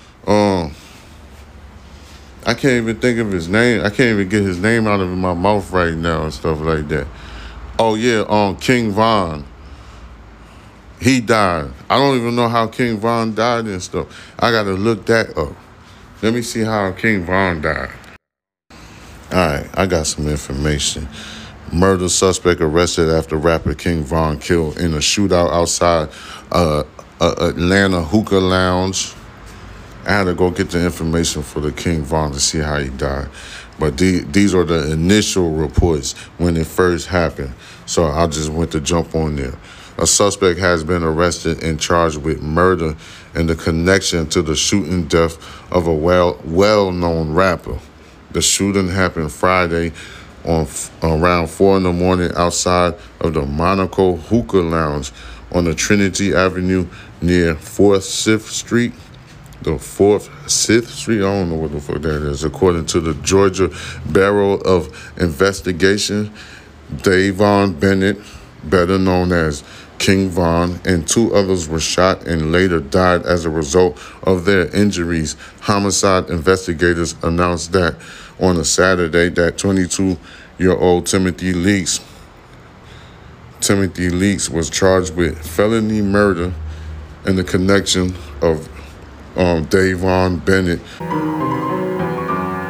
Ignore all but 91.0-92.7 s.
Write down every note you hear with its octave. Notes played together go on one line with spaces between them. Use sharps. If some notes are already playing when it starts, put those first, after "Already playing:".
Already playing: E2 F#3 A#5
D#3 B5
C3 C6
B5
C6
F#3
E2
C#6
F#2 D6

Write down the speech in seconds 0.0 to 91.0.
um, I can't even think of his name. I can't even get his name out of my mouth right now and stuff like that. Oh yeah, um, King Von. He died. I don't even know how King Von died and stuff. I gotta look that up. Let me see how King Von died. All right, I got some information. Murder suspect arrested after rapper King Von killed in a shootout outside uh, uh, Atlanta hookah lounge. I had to go get the information for the King Von to see how he died. But the, these are the initial reports when it first happened. So I just went to jump on there. A suspect has been arrested and charged with murder and the connection to the shooting death of a well well known rapper. The shooting happened Friday on around four in the morning outside of the Monaco Hookah Lounge on the Trinity Avenue near Fourth Sixth Street. The Fourth Sixth Street. I don't know what the fuck that is. According to the Georgia Bureau of Investigation, Dayvon Bennett, better known as King Von, and two others were shot and later died as a result of their injuries. Homicide investigators announced that on a Saturday that 22 year old Timothy Leeks Timothy Leeks was charged with felony murder in the connection of um, Dayvon Bennett,